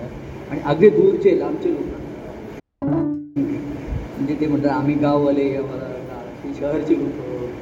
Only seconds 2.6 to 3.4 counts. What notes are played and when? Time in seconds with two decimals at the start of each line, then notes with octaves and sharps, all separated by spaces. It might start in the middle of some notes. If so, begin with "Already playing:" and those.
2.82 C#4
2.87 D3
2.92 E4
2.97 D4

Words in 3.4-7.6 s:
म्हणजे ते म्हणतात आम्ही गाववाले आम्हाला शहरचे शहरची लोक.